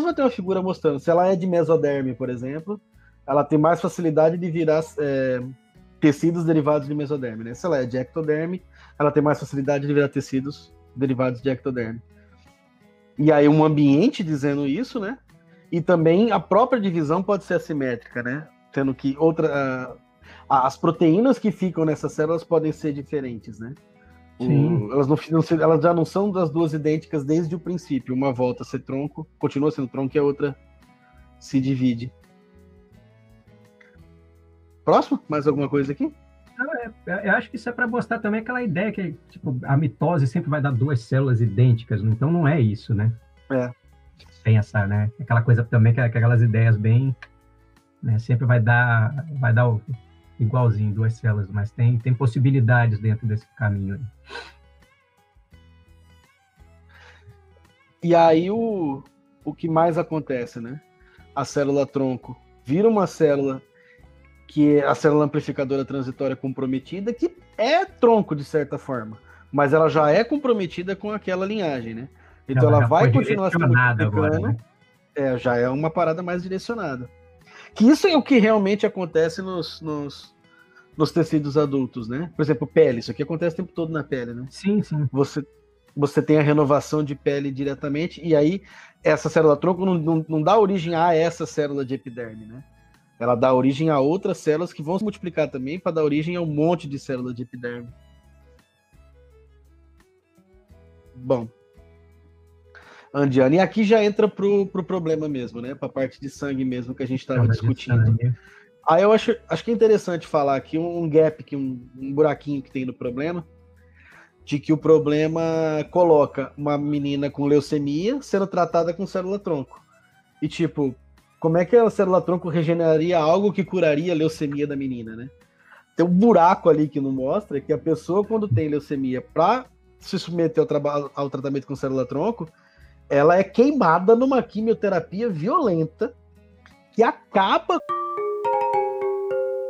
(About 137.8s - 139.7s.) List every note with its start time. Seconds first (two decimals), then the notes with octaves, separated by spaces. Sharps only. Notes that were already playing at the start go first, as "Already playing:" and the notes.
Already playing: D5
137.89 F4 D6
138.17 G#4
138.45 C5 A#5
138.53 G#5
138.61 A#5
138.73 G4 G#5
139.02 G4
139.31 C5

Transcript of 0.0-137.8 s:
vai ter uma figura mostrando. Se ela é de mesoderme, por exemplo, ela tem mais facilidade de virar é, tecidos derivados de mesoderme, né? Se ela é de ectoderme, ela tem mais facilidade de virar tecidos derivados de ectoderme. E aí um ambiente dizendo isso, né? E também a própria divisão pode ser assimétrica, né? Sendo que outra, as proteínas que ficam nessas células podem ser diferentes, né? O, elas, não, não, elas já não são das duas idênticas desde o princípio. Uma volta a ser tronco, continua sendo tronco, e a outra se divide. Próximo? Mais alguma coisa aqui? É, eu acho que isso é para mostrar também aquela ideia que tipo, a mitose sempre vai dar duas células idênticas, então não é isso, né? É. Tem essa, né? Aquela coisa também que aquelas ideias bem, né? Sempre vai dar, vai dar igualzinho duas células, mas tem tem possibilidades dentro desse caminho. Aí. E aí o, o que mais acontece, né? A célula tronco vira uma célula que é a célula amplificadora transitória comprometida, que é tronco de certa forma, mas ela já é comprometida com aquela linhagem, né? Então ela, ela vai continuar se multiplicando. Agora, né? É, já é uma parada mais direcionada. Que isso é o que realmente acontece nos, nos, nos tecidos adultos, né? Por exemplo, pele, isso aqui acontece o tempo todo na pele, né? Sim, sim. Você, você tem a renovação de pele diretamente, e aí essa célula tronco não, não, não dá origem a essa célula de epiderme, né? Ela dá origem a outras células que vão se multiplicar também para dar origem a um monte de células de epiderme. Bom. Andiana, e aqui já entra pro, pro problema mesmo, né? Para a parte de sangue mesmo que a gente estava discutindo. Aí eu acho, acho que é interessante falar aqui um, gap, que um, um buraquinho que tem no problema, de que o problema coloca uma menina com leucemia sendo tratada com célula-tronco. E tipo, como é que a célula-tronco regeneraria algo que curaria a leucemia da menina, né? Tem um buraco ali que não mostra que a pessoa, quando tem leucemia, para se submeter ao, ao tratamento com célula-tronco, ela é queimada numa quimioterapia violenta que acaba